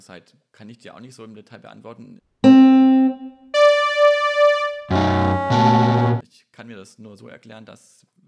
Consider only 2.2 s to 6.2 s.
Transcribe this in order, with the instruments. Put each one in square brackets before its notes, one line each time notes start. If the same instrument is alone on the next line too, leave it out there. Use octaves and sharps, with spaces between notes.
[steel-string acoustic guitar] C4
[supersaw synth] D5
[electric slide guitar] F#2 D#4 [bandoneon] C#4
[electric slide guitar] A#2 B3 [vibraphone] A3 A5